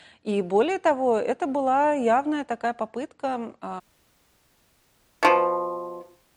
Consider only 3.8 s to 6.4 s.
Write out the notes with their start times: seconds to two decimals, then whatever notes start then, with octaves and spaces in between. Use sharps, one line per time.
5.23 B2 F3